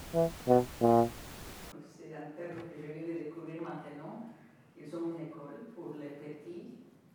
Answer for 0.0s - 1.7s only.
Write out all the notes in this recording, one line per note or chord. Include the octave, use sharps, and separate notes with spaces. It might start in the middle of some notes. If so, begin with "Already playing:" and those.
E3
B2
A#2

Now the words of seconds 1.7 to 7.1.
C'est un terme que je de découvrir maintenant. Ils ont une école pour les petits